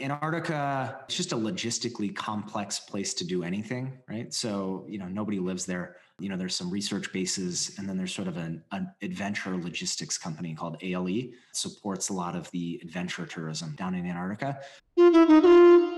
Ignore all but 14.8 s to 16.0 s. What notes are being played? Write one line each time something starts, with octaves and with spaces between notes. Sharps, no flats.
F4
E4
D#4
F#4
F4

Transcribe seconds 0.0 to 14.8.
Antarctica, it's just a logistically complex place to do anything, right? So, you know, nobody lives there. You know, there's some research bases, and then there's sort of an, an adventure logistics company called ALE supports a lot of the adventure tourism down in Antarctica.